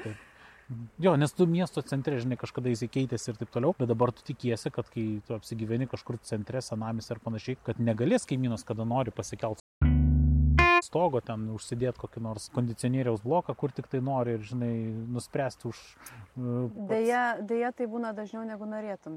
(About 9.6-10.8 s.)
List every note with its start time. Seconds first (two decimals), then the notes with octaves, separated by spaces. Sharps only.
9.81 D2 B3
10.59 F4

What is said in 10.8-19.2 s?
stogo, ten užsidėti kokį nors kondicionieriaus bloką, kur tik tai nori ir, žinai, nuspręsti už... Uh, deja, deja, tai būna dažniau negu norėtum.